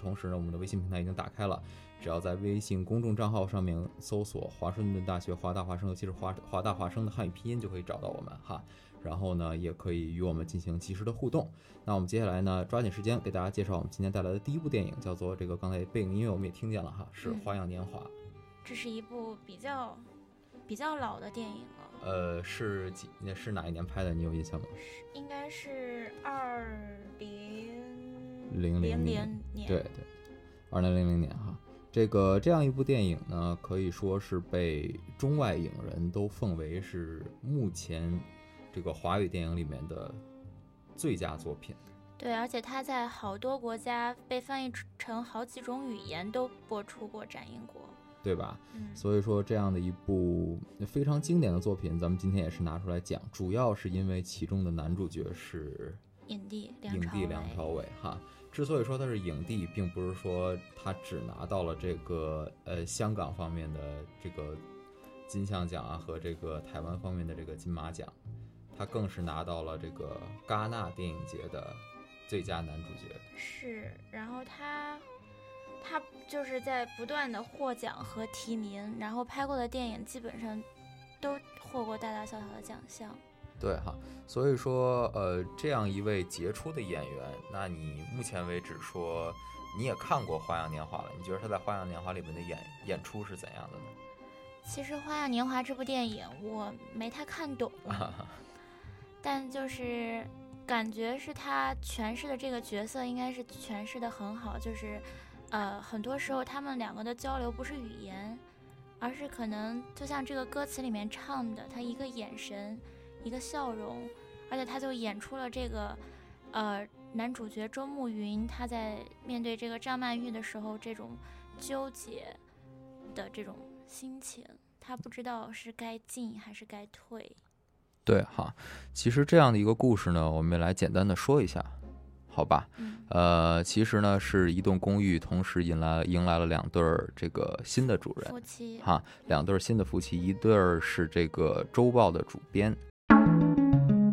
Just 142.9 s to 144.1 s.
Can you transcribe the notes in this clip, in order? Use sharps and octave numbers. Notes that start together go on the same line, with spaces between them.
A3 C#4 D4
E3
D4
C#4
C#3
G#3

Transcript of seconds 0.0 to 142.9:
同时呢，我们的微信平台已经打开了，只要在微信公众账号上面搜索华盛顿大学华大华声，尤其是华华大华声的汉语拼音，就可以找到我们哈。然后呢，也可以与我们进行及时的互动。那我们接下来呢，抓紧时间给大家介绍我们今天带来的第一部电影，叫做这个刚才背景音乐我们也听见了哈，是《花样年华》。这是一部比较比较老的电影了，呃，是几？是哪一年拍的？你有印象吗？应该是二零零零年。年。对对，二零零零年哈。这个这样一部电影呢，可以说是被中外影人都奉为是目前这个华语电影里面的最佳作品。对，而且它在好多国家被翻译成好几种语言都播出过、展映过。对吧？嗯，所以说，这样的一部非常经典的作品，咱们今天也是拿出来讲，主要是因为其中的男主角是影帝影帝。梁朝伟哈。之所以说他是影帝，并不是说他只拿到了这个呃香港方面的这个金像奖啊和这个台湾方面的这个金马奖，他更是拿到了这个戛纳电影节的最佳男主角。是，然后他他就是在不断的获奖和提名，然后拍过的电影基本上都获过大大小小的奖项。对哈，所以说，呃，这样一位杰出的演员，那你目前为止说你也看过《花样年华》了，你觉得他在《花样年华》里面的演演出是怎样的呢？其实《花样年华》这部电影我没太看懂，但就是感觉是他诠释的这个角色应该是诠释的很好，就是呃，很多时候他们两个的交流不是语言，而是可能就像这个歌词里面唱的，他一个眼神，一个笑容，而且他就演出了这个呃男主角周慕云他在面对这个张曼玉的时候这种纠结的这种心情，他不知道是该进还是该退。对哈，其实这样的一个故事呢，我们来简单的说一下，好吧？嗯。呃，其实呢是一栋公寓，同时迎来迎来了两对儿这个新的主人。夫妻，哈，两对儿新的夫妻，一对儿是这个周报的主编，